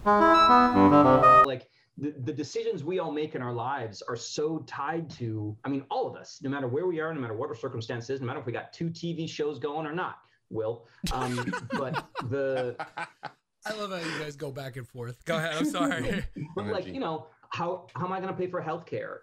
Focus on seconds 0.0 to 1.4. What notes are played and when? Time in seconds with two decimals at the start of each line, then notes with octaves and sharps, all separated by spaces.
0.06 G#3
0.20 E4
0.34 E6
0.49 B3
0.74 G2
0.90 D3
1.03 C3
1.23 D#5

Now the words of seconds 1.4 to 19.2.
like the, the decisions we all make in our lives are so tied to i mean all of us no matter where we are no matter what our circumstances no matter if we got two tv shows going or not will um, but the I love how you guys go back and forth. Go ahead. I'm sorry. but like you know how how am i going to pay for healthcare